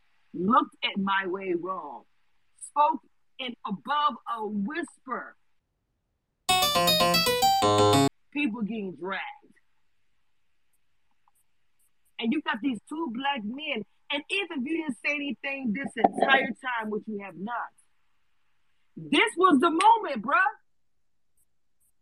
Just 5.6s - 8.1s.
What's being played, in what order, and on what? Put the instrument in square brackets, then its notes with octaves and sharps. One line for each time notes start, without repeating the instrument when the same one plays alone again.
[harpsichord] F#4
D5
F3
D#5
F3
E5
B4
G5
G#2
G#2
C#3